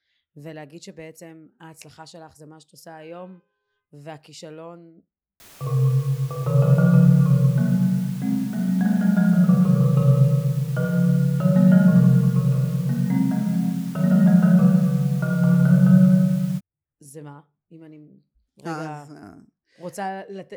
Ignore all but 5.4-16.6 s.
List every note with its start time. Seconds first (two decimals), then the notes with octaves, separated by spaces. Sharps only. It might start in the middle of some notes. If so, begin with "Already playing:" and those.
5.61 C#3
5.67 C3
6.31 C#3
6.47 C3 D#3
6.62 C#3 F3
6.78 C#3 F3
6.94 C#3
7.26 C3 D#3
7.58 F#3 A#3
8.22 G#3 C4
8.53 F#3 A#3
8.81 G#3
8.85 F#3 A#3
9.01 F3 G#3
9.17 F3 G#3
9.33 D#3 F#3
9.44 D#3
9.49 C#3
9.65 C3 D#3
9.81 C#3
9.97 C3 D#3
10.76 C#3 F3
11.40 D#3 F#3
11.56 F#3 A#3
11.72 F3 G#3
11.88 C3
11.96 C#3
12.04 C3
12.36 C3 D#3
12.52 C#3 F3
12.89 F#3 A#3
13.10 G#3 C4
13.31 F3 G#3
13.95 D#3 F#3
14.04 A#3
14.11 F3 G#3
14.27 F3 G#3
14.43 D#3 F#3
14.59 C#3
15.22 C#3 F3
15.44 C#3 F3
15.65 D#3 F#3
15.87 D#3 F#3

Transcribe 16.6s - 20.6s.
זה מה? אם אני רגע אז... אה, רוצה לת...